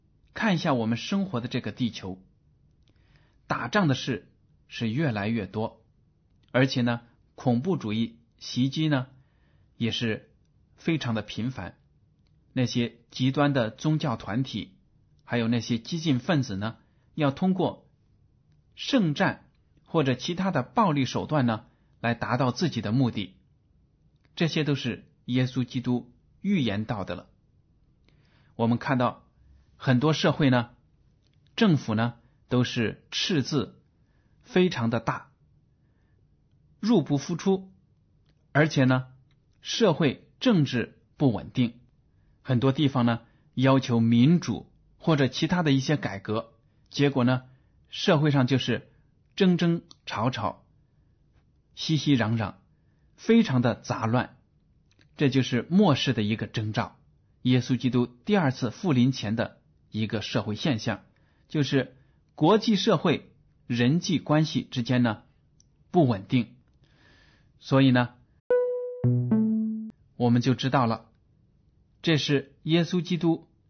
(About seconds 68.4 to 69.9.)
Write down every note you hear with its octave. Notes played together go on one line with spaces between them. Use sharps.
B4
B2
A3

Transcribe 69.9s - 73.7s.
我们就知道了，这是耶稣基督